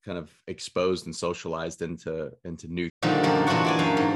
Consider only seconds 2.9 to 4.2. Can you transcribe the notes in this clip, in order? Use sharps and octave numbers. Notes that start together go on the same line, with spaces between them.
A#2 D3 D#3 F3 G3
F#2 F3 G3 D4
A#2 E3 D4 F4 F#4 F#5
E4 D5 G#5
F#2 F5
G#2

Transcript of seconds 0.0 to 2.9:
kind of exposed and socialized into into new